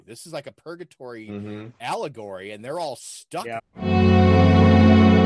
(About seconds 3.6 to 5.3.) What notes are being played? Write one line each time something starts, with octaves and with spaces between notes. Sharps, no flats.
F#2 E3 A3 C4 F#4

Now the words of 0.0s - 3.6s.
This is like a purgatory Mhm. allegory, and they're all stuck Yeah.